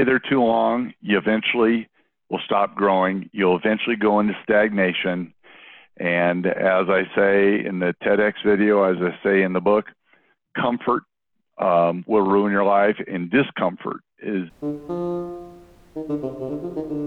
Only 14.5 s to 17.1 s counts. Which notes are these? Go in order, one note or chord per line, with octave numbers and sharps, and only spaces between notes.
D3
F3
D#3
D3
C3
C3
D3
F3
D#3
D3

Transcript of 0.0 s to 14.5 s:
there too long, you eventually will stop growing. You'll eventually go into stagnation. And as I say in the TEDx video, as I say in the book, comfort um, will ruin your life, and discomfort is